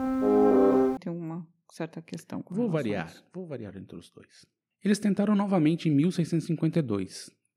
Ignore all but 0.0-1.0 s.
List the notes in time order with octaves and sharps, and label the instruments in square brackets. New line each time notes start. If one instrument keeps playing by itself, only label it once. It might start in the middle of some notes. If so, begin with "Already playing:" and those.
Already playing: [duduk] C4
[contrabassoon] G#2
G2
C3